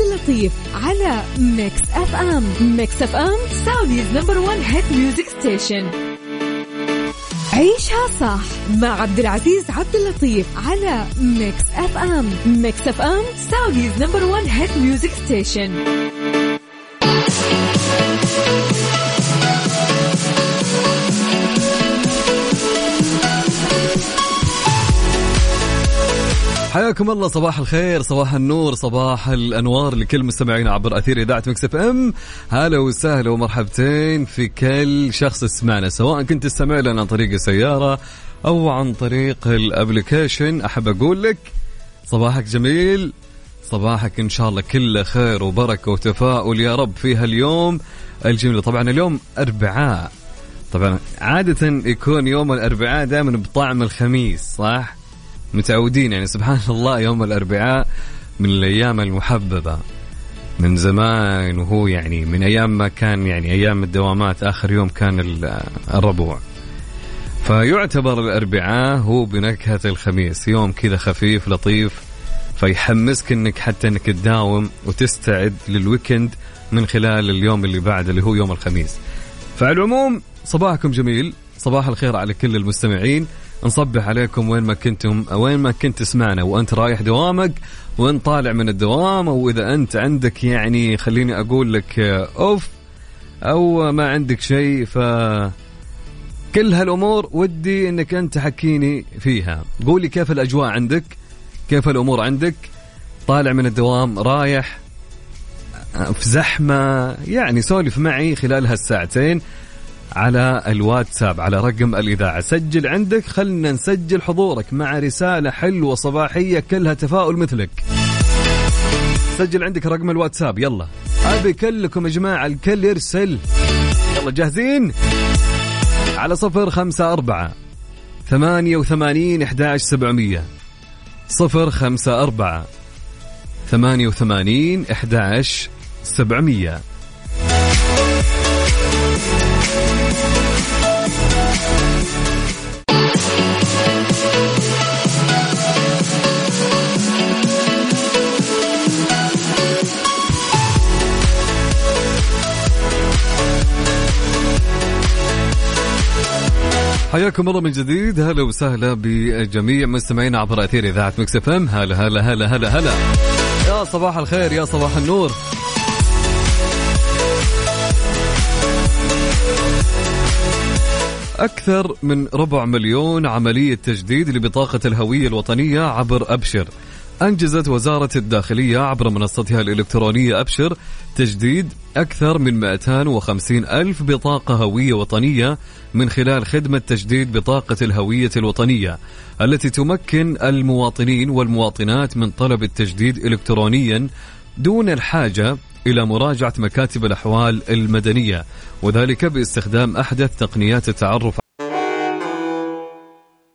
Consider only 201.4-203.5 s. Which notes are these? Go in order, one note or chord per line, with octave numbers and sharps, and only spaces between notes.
D3
D#3 F#4 G#4
F3
E3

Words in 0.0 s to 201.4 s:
اللطيف على Mix FM Mix FM Saudi's number 1 hit music station عيشها صح مع عبد العزيز عبد اللطيف على Mix FM Mix FM Saudi's number 1 hit music station حياكم الله صباح الخير صباح النور صباح الأنوار لكل مستمعينا عبر أثير إذاعة Mix FM. هلا وسهلا ومرحبتين في كل شخص يسمعنا سواء كنت تستمع لنا عن طريق السيارة أو عن طريق الابلكيشن أحب أقول لك صباحك جميل صباحك إن شاء الله كله خير وبركة وتفاؤل يا رب في هاليوم الجميل. طبعا اليوم أربعاء طبعا عادة يكون يوم الأربعاء دائما بطعم الخميس صح؟ متعودين يعني سبحان الله يوم الأربعاء من الأيام المحببة من زمان وهو يعني من أيام ما كان يعني أيام الدوامات آخر يوم كان الربوع. فيعتبر الأربعاء هو بنكهة الخميس يوم كذا خفيف لطيف فيحمسك إنك حتى إنك تداوم وتستعد للويكند من خلال اليوم اللي بعد اللي هو يوم الخميس. فعلى العموم صباحكم جميل صباح الخير على كل المستمعين. نصبح عليكم وين ما كنتم وين ما كنت تسمعنا. وأنت رايح دوامك وأنت طالع من الدوام أو إذا أنت عندك يعني خليني أقول لك أوف أو ما عندك شيء ف كل هالأمور ودي إنك أنت تحكيني فيها. قولي كيف الأجواء عندك؟ كيف الأمور عندك؟ طالع من الدوام رايح في زحمة يعني سولف معي خلال هالساعتين. على الواتساب على رقم الإذاعة. سجل عندك خلنا نسجل حضورك مع رسالة حلوة صباحية كلها تفاؤل مثلك. سجل عندك رقم الواتساب يلا. أبي كلكم يا جماعة الكل يرسل. يلا جاهزين؟ على صفر خمسة أربعة ثمانية وثمانين إحداش سبعمية. صفر خمسة أربعة ثمانية وثمانين إحداش سبعمية. حياكم الله من جديد. هلا وسهلا بجميع مستمعينا عبر أثير إذاعة Mix FM. هلا هلا هلا هلا هلا. يا صباح الخير يا صباح النور. أكثر من ربع مليون عملية تجديد لبطاقة الهوية الوطنية عبر أبشر. أنجزت وزارة الداخلية عبر منصتها الإلكترونية أبشر تجديد أكثر من 250 ألف بطاقة هوية وطنية من خلال خدمة تجديد بطاقة الهوية الوطنية التي تمكن المواطنين والمواطنات من طلب التجديد إلكترونيا دون الحاجة إلى مراجعة مكاتب الأحوال المدنية وذلك باستخدام أحدث تقنيات التعرف